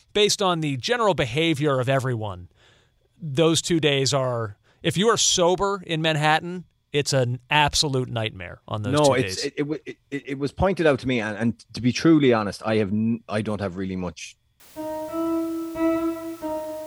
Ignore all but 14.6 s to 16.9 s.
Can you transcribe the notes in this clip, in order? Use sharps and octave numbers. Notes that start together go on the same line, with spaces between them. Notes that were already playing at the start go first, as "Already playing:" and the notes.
D#4
E4
E4
D#4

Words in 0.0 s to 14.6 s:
based on the general behavior of everyone. Those two days are if you are sober in Manhattan, it's an absolute nightmare on those no, two it's days. it, it, it, it was pointed out to me, and, and to be truly honest, I have n- I don't have really much